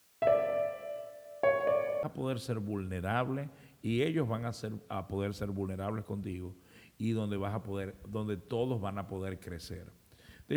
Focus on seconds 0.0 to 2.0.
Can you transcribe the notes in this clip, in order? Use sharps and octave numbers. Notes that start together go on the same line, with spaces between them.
E5
D5
C#5
D5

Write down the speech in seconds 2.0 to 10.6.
a poder ser vulnerable y ellos van a, ser, a poder ser vulnerables contigo y donde vas a poder, donde todos van a poder crecer. De